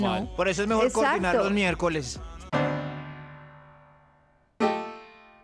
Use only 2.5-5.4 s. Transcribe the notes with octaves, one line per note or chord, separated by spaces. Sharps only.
G#1 D2 B3 D4 C5
A3 F4 G4 A4 D#5 G5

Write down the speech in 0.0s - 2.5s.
no. Por eso es mejor Exacto. coordinar los miércoles.